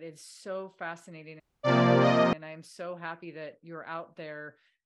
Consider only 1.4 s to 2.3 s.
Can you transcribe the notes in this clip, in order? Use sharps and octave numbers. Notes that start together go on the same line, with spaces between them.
C3 F3 A#3 D5
D#5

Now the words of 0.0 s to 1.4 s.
It's so fascinating.